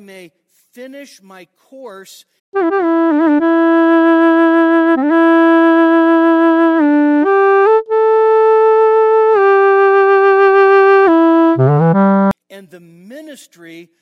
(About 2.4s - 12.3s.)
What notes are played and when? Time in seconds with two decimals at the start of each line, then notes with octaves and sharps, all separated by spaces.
2.55 G4
2.63 E4
2.71 G4
2.83 E4
3.12 D4
3.21 E4
3.29 D4
3.40 E4
4.97 C4
5.03 D4
5.11 E4
6.82 D4
7.25 G4
7.67 A4
7.88 A4
9.38 G4
11.08 E4
11.58 C3
11.70 D3
11.81 E3
11.93 G3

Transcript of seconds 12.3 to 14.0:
and the ministry